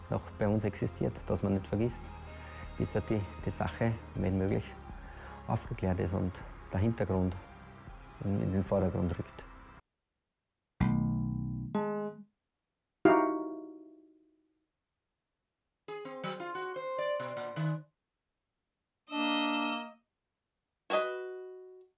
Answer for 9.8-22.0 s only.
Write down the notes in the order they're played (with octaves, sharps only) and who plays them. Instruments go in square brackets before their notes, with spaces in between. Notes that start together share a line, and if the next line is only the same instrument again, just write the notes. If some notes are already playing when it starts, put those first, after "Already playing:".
[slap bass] B1 [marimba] D#3 A3 B3
[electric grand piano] G#3 [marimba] A5
[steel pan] D#4 E4 F#4 G4 F5
[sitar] G#4
C4
F#3
F4
F#4
C5
D5
B2
A#2
D#3
[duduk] A#3 [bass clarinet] D4 [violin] D#5 E6
[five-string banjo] F#4 A#4 B4 D#5 B5